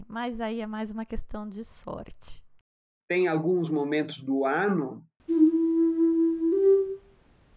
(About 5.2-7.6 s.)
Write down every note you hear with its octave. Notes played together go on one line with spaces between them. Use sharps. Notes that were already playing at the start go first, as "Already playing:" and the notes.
E4
D#4
E4
G4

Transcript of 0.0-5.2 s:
Mas aí é mais uma questão de sorte. Tem alguns momentos do ano